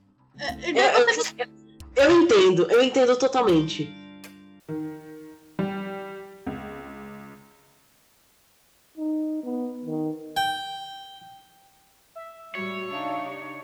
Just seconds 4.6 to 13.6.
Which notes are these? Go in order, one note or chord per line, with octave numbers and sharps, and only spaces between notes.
D#3
G3
C#2
D#4
B3
D#3
G5
E5
A2 G3 F#4 C#5
C#3 D4 D#4 F5 A5 C#6
G4